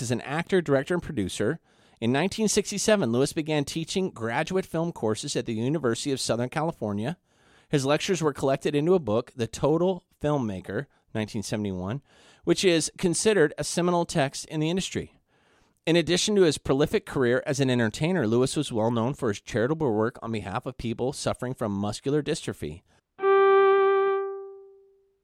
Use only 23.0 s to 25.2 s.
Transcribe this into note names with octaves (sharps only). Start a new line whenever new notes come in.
G4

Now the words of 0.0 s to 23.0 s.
as an actor, director, and producer, in 1967, Lewis began teaching graduate film courses at the University of Southern California. His lectures were collected into a book, The Total Filmmaker, 1971, which is considered a seminal text in the industry. In addition to his prolific career as an entertainer, Lewis was well known for his charitable work on behalf of people suffering from muscular dystrophy.